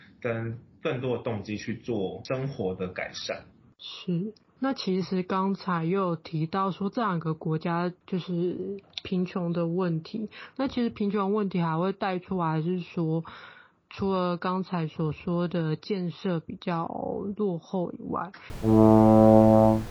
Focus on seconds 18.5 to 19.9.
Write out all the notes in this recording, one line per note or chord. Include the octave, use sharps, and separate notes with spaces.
A2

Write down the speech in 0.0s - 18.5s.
跟更多的动机去做生活的改善。是，那其实刚才又有提到说这两个国家就是贫穷的问题，那其实贫穷问题还会带出来是说，除了刚才所说的建设比较落后以外，